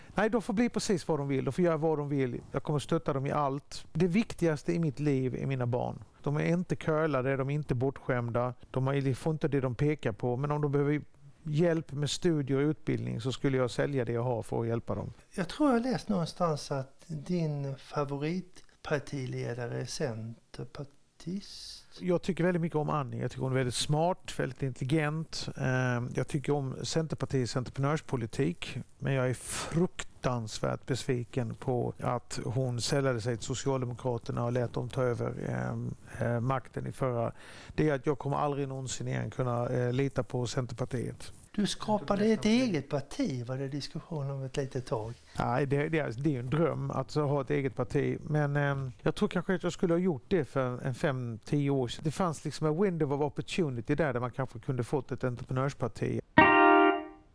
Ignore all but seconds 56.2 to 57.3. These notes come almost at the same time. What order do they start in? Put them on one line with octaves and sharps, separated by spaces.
D#4 G4 F4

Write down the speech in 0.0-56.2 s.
Nej, de får bli precis vad de vill. De får göra vad de vill. Jag kommer stötta dem i allt. Det viktigaste i mitt liv är mina barn. De är inte curlade, de är inte bortskämda. De får inte det de pekar på. Men om de behöver hjälp med studier och utbildning så skulle jag sälja det jag har för att hjälpa dem. Jag tror jag läst någonstans att din favoritpartiledare är centerpartist. Jag tycker väldigt mycket om Annie. Jag tycker hon är väldigt smart, väldigt intelligent. Ehm, jag tycker om Centerpartiets entreprenörspolitik. Men jag är fruktansvärt besviken på att hon sällade sig till Socialdemokraterna och lät dem ta över ehm, eh, makten i förra. Det är att jag kommer aldrig någonsin igen kunna eh, lita på Centerpartiet. Du skapade ett eget parti var det diskussion om ett litet tag. Nej, det, det, det är en dröm att ha ett eget parti. Men eh, jag tror kanske att jag skulle ha gjort det för en fem, tio år sedan. Det fanns liksom en window of opportunity där, där man kanske kunde fått ett entreprenörsparti